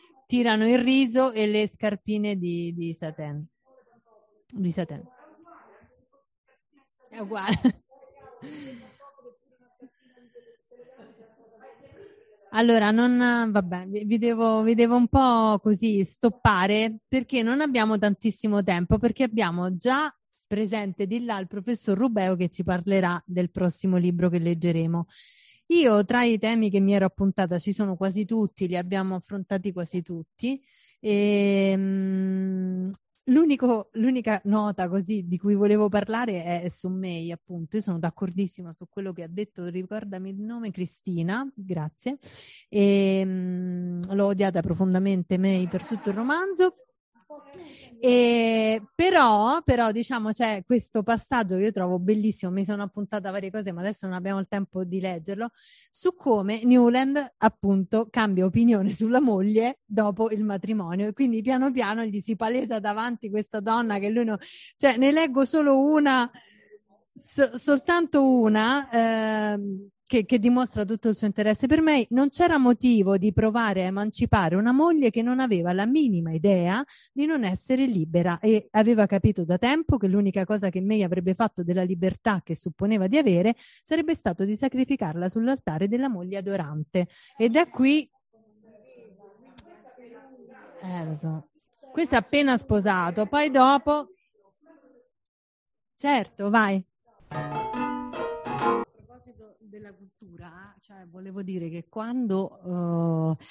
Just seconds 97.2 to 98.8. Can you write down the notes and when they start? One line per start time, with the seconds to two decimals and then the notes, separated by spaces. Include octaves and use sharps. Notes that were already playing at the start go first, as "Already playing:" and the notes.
97.31 D3 D#5
97.51 A4 E5
97.73 B3 D4
98.13 A#4 B4 D#5 E5
98.45 E2 C#3 G#4
98.60 G#3 B3 C#4 F4 A#4 C#5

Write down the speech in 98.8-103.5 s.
Proposito della cultura, cioè volevo dire che quando uh,